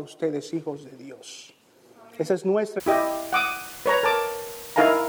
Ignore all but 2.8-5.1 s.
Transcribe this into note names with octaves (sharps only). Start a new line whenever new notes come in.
E4 G4 D#5
F#5 D6 D#6
B4 C#5 A#5
A#4 A5 D6
D#4 E4 A#4 F5 G#5 A#5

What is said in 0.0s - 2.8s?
ustedes, hijos de Dios. Esa es nuestra